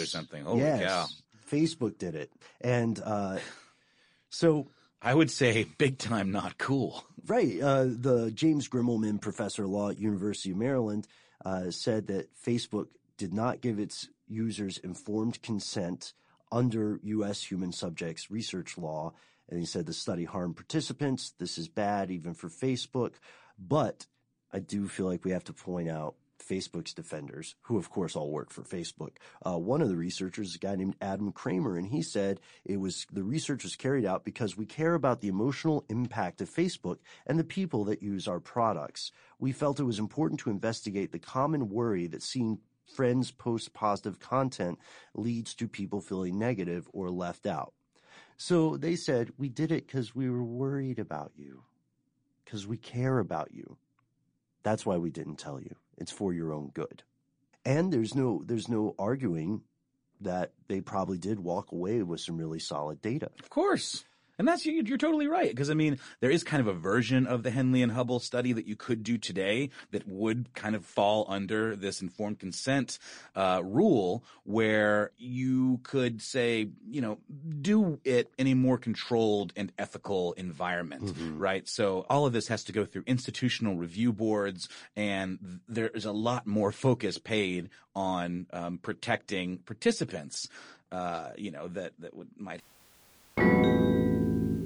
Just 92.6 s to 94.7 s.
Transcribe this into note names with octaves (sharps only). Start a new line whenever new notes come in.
A1 F2 B2 F#3 G#3
G4